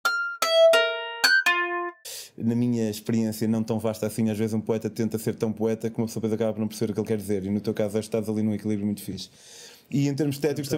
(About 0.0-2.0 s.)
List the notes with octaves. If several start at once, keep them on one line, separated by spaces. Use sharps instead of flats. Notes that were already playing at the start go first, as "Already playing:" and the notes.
F6
E5
A#4
F#6 G6
F4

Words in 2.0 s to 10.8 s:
na minha experiência não tão vasta assim, às vezes um poeta tenta ser tão poeta que uma pessoa depois acaba por não perceber o que ele quer dizer. E no teu caso, acho que estás ali num equilíbrio muito fixe. E em termos estéticos okay.